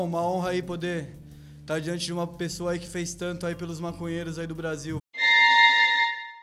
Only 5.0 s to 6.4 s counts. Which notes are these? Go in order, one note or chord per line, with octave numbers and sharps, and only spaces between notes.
A#5 A6 A#6 C7